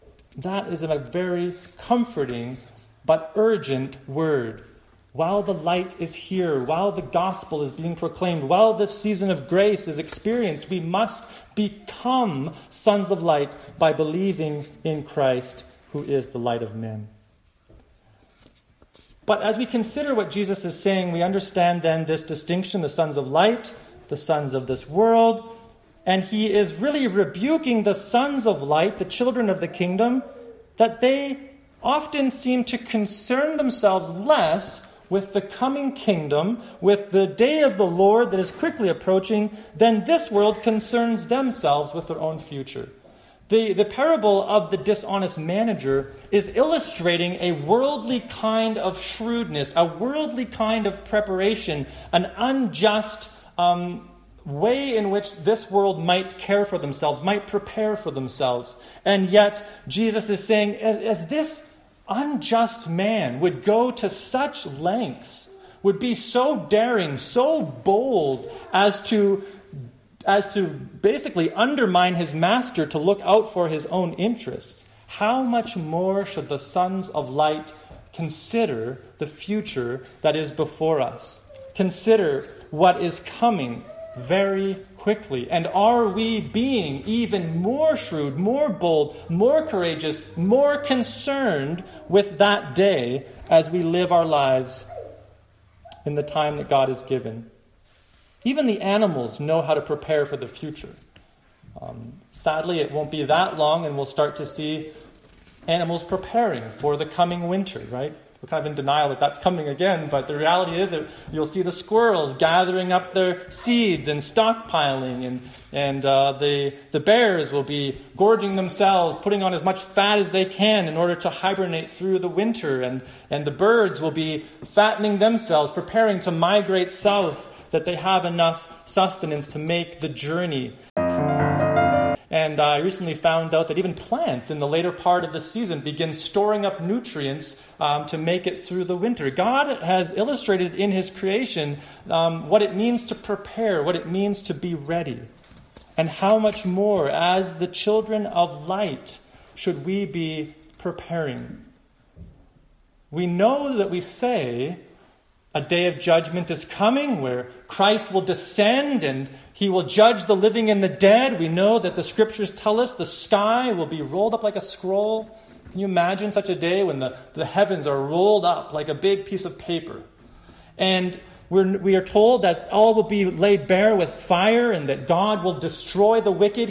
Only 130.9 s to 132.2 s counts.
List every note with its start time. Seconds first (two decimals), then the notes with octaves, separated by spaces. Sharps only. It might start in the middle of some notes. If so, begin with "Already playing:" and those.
130.97 F2 D#5
131.18 D3
131.29 F5
131.39 G1
131.60 G1 D#5
131.76 F2 F5
131.92 D5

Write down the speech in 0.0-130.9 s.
That is a very comforting but urgent word. While the light is here, while the gospel is being proclaimed, while this season of grace is experienced, we must become sons of light by believing in Christ, who is the light of men. But as we consider what Jesus is saying, we understand then this distinction the sons of light, the sons of this world, and he is really rebuking the sons of light, the children of the kingdom, that they often seem to concern themselves less with the coming kingdom, with the day of the Lord that is quickly approaching, than this world concerns themselves with their own future. The, the parable of the dishonest manager is illustrating a worldly kind of shrewdness, a worldly kind of preparation, an unjust um, way in which this world might care for themselves, might prepare for themselves. And yet, Jesus is saying, as this unjust man would go to such lengths, would be so daring, so bold as to as to basically undermine his master to look out for his own interests, how much more should the sons of light consider the future that is before us? Consider what is coming very quickly? And are we being even more shrewd, more bold, more courageous, more concerned with that day as we live our lives in the time that God has given? Even the animals know how to prepare for the future. Um, sadly, it won't be that long, and we'll start to see animals preparing for the coming winter, right? We're kind of in denial that that's coming again, but the reality is that you'll see the squirrels gathering up their seeds and stockpiling, and, and uh, the, the bears will be gorging themselves, putting on as much fat as they can in order to hibernate through the winter, and, and the birds will be fattening themselves, preparing to migrate south that they have enough sustenance to make the journey.